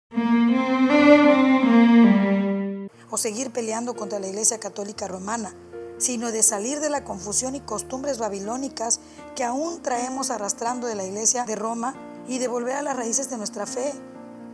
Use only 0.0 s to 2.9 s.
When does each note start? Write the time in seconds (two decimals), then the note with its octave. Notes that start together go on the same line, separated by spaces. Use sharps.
0.13 A#3
0.52 C4
0.89 D4
1.28 C4
1.66 A#3
2.04 G3